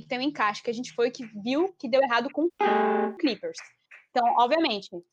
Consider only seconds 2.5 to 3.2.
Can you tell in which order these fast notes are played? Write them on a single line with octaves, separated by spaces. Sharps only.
G#4 G4 A3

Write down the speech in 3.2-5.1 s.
Clippers. Então, obviamente.